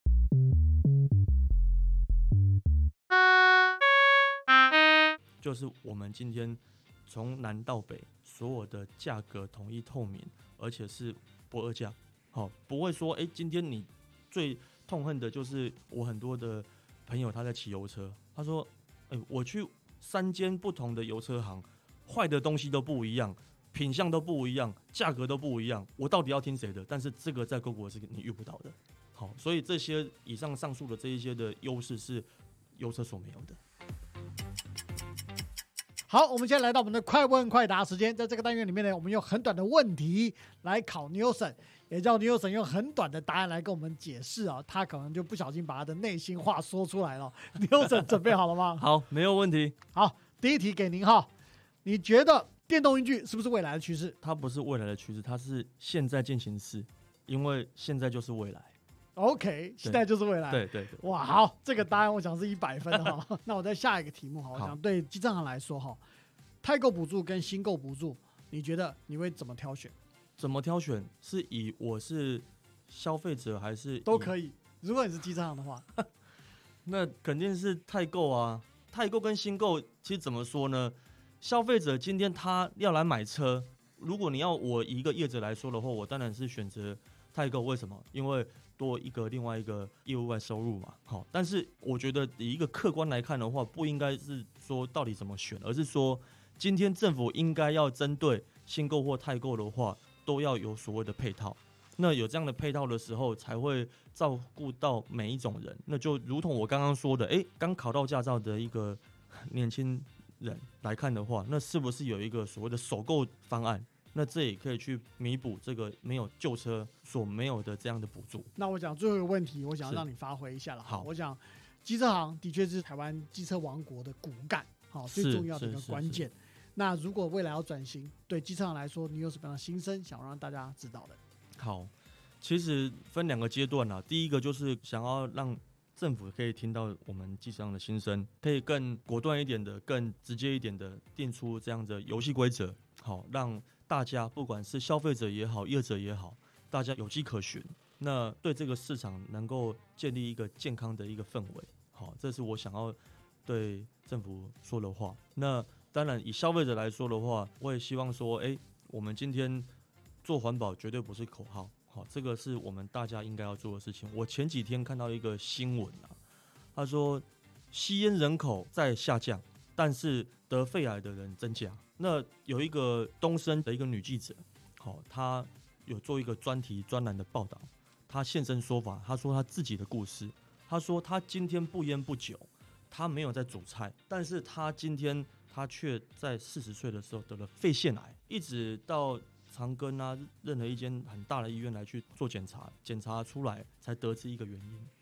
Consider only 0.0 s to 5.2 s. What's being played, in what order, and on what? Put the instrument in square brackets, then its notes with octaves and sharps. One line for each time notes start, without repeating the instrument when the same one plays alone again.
[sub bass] A#1
C3
D#2
C#3
G2
C2
F1
E1
G2
D2
[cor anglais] F#4
C#5
C4
D#4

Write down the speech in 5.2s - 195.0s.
就是我们今天从南到北所有的价格统一透明，而且是不二价。好，不会说，哎、今天你最痛恨的就是我很多的朋友他在骑油车，他说，哎、我去三间不同的油车行，坏的东西都不一样，品相都不一样，价格都不一样，我到底要听谁的？但是这个在各国是你遇不到的。好，所以这些以上上述的这一些的优势是油车所没有的。好，我们现在来到我们的快问快答时间，在这个单元里面呢，我们用很短的问题来考 Newson，也叫 Newson 用很短的答案来跟我们解释啊，他可能就不小心把他的内心话说出来了。Newson 准备好了吗？好，没有问题。好，第一题给您哈，你觉得电动运具是不是未来的趋势它不是未来的趋势，它是现在进行式，因为现在就是未来。？OK，现在就是未来。对对对，哇，好，这个答案我想是一百分哈。那我再下一个题目哈，我想对机账行来说哈，太购补助跟新购补助，你觉得你会怎么挑选？怎么挑选？是以我是消费者还是都可以。如果你是机账行的话，那肯定是太购啊，太购跟新购其实怎么说呢？消费者今天他要来买车，如果你要我一个业者来说的话，我当然是选择太购。为什么？因为多一个另外一个业务外收入嘛。好，但是我觉得以一个客观来看的话，不应该是说到底怎么选，而是说今天政府应该要针对新购或太购的话，都要有所谓的配套。那有这样的配套的时候，才会照顾到每一种人。那就如同我刚刚说的，诶，刚考到驾照的一个年轻人来看的话，那是不是有一个所谓的首购方案？那这也可以去弥补这个没有旧车所没有的这样的补助。那我讲最后一个问题，我想要让你发挥一下了。好我想机车行的确是台湾机车王国的骨干，好，最重要的一个关键。那如果未来要转型，对机车行来说，你有什么样的心声想让大家知道的？好，其实分两个阶段啦。第一个就是想要让政府可以听到我们机车上的心声，可以更果断一点的、更直接一点的定出这样的游戏规则，好让大家不管是消费者也好、业者也好，大家有迹可循，那对这个市场能够建立一个健康的一个氛围。好，这是我想要对政府说的话。那当然，以消费者来说的话，我也希望说，哎，我们今天做环保绝对不是口号，好，这个是我们大家应该要做的事情。我前几天看到一个新闻啊，他说吸烟人口在下降，但是得肺癌的人增加。那有一个东升的一个女记者，好，她有做一个专题专栏的报道，她现身说法，她说她自己的故事。她说她今天不烟不酒，她没有在煮菜，但是她今天她却在四十岁的时候得了肺腺癌，一直到长庚啊，任何一间很大的医院来去做检查，检查出来才得知一个原因。